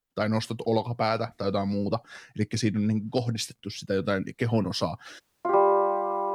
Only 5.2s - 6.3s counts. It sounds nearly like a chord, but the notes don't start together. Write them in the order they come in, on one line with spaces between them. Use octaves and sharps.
F4 G4 G3